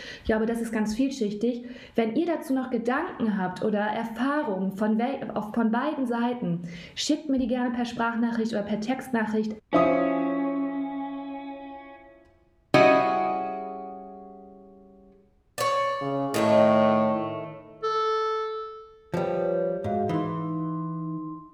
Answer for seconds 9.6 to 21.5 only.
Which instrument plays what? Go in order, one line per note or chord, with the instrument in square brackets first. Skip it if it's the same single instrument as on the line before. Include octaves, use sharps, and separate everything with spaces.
[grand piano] F3 E4 D#6 [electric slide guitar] C#4
[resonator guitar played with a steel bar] G3 C#4 E4 F#4 G#4 D#5
[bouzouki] C#5 D5
[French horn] C#3
[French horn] A2 [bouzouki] D#3 A3 C#5
[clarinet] A4
[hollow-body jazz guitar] F3 G3 [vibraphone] B4 C#5
[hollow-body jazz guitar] G#2 [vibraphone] F#4 G#4 F5
[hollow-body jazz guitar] E3 [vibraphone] D#4 C6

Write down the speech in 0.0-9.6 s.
Ich glaube, das ist ganz vielschichtig. Wenn ihr dazu noch Gedanken habt oder Erfahrungen von, von beiden Seiten, schickt mir die gerne per Sprachnachricht oder per Textnachricht.